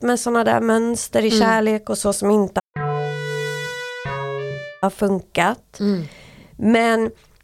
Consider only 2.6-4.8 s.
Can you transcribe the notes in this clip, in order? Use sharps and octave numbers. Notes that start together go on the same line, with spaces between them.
D3 B4
C#3 C#5
D5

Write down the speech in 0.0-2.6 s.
med sådana där mönster i mm. kärlek och så som inte